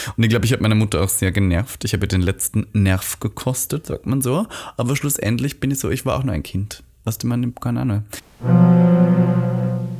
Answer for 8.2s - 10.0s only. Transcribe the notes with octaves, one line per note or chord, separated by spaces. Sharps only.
B2 F3 F#3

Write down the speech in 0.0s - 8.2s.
Und ich glaube, ich habe meine Mutter auch sehr genervt. Ich habe den letzten Nerv gekostet, sagt man so. Aber schlussendlich bin ich so, ich war auch nur ein Kind. Was du man keine Ahnung.